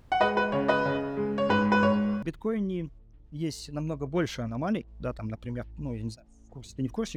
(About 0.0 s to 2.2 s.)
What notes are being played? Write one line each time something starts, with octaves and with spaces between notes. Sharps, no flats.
F#5
G#3 B4 D#5
B4
C#3 C#5
B4 D#5
C#3
G#3
C#5
G#2 B4
B4
G#2 C#5